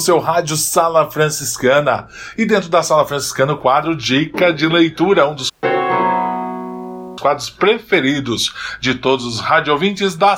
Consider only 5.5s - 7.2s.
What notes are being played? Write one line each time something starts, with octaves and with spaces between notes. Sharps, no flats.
C4 F#4 C5 C#5
F#3 B3 E4